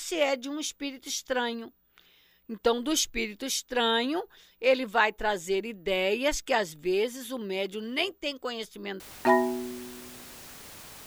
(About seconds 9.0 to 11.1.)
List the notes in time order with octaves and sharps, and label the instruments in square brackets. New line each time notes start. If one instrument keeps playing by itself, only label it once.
[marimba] B3 F#4 E5 G#5 B5 A#6